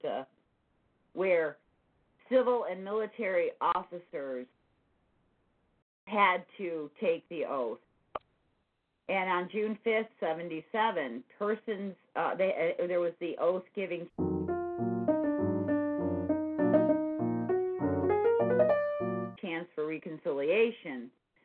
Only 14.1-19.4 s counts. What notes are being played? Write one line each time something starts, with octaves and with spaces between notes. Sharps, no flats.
F2 D#3 F#3
F4
A#2 F#3
D#4
D4
G#2 F#3
D4
F#2 F3
D#4
A#2 F#3 D4
D#4
D#4
A#2 F3
F#4
F#2 D3 F#3
F#4
G#4
A#4
A#2 F#3 D5
B4
D#5
D5
A#2 F#3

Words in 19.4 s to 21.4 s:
chance for reconciliation,